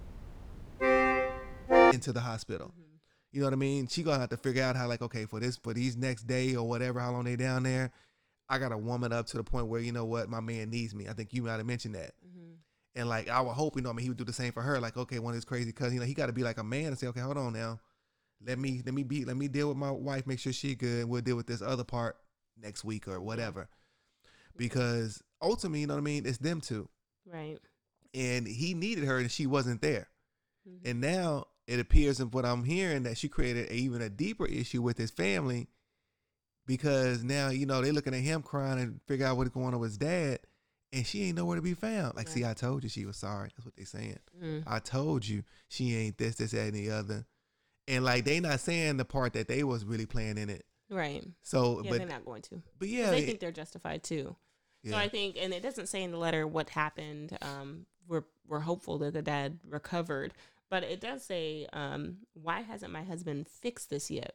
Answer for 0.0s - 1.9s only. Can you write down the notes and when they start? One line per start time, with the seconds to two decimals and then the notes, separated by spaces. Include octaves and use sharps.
0.80 C4 G4 C5
1.69 C4 F4 A#4 D5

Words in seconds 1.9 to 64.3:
into the hospital. Mhm. You know what I mean? She gonna have to figure out how like okay for this for these next day or whatever, how long they down there. I gotta warm it up to the point where you know what my man needs me. I think you might have mentioned that. Mhm. And like I would hope, you know, I mean, he would do the same for her. Like, okay, one of his crazy cousins, you know, he got to be like a man and say, okay, hold on now, let me let me be let me deal with my wife, make sure she good, and we'll deal with this other part next week or whatever. Because ultimately, you know what I mean, it's them two, Right. And he needed her and she wasn't there. Mhm. And now it appears in what I'm hearing that she created a, even a deeper issue with his family because now you know they're looking at him crying and figure out what's going on with his dad, and she ain't nowhere to be found. Like, Yeah. see, I told you she was sorry. That's what they saying. Mm. I told you she ain't this, this, that, and the other. And like they not saying the part that they was really playing in it. Right. So, Yeah, but they're not going to. But yeah, they it- think they're justified too. yeah. So I think, and it doesn't say in the letter what happened. Um, we're we're hopeful that the dad recovered, but it does say, um, why hasn't my husband fixed this yet?